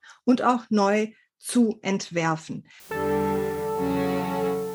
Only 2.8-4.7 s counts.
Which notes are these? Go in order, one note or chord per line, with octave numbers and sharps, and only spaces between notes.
E2 D3 G3 A4
E2 C#3 F#3 C#4 F#4